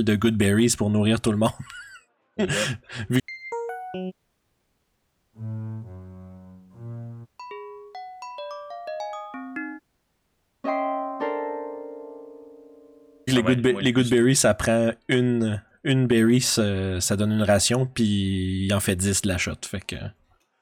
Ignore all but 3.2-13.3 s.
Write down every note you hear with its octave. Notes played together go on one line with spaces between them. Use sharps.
C7
A#4
F#5
F#3
A2
F#2
A#2
B5
G#4
F#5
B5
D5
D6
F5
D#5
G#5
D#6
C4
D#4
C#4 D#5 E5 G5 C6
D4 A4 A#4 C5